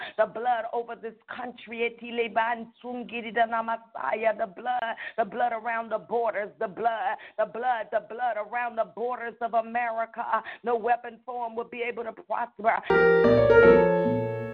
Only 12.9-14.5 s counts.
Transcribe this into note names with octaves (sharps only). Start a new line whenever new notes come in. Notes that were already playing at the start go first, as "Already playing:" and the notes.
Already playing: F3 G4 A#4
A#2 D5
C#5
A#4
F3 A4 C#5
A#2